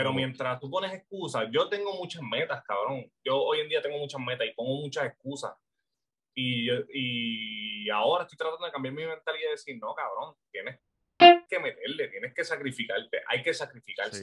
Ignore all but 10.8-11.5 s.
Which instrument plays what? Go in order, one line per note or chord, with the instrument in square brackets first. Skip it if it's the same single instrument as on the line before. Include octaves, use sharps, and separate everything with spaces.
[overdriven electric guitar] F4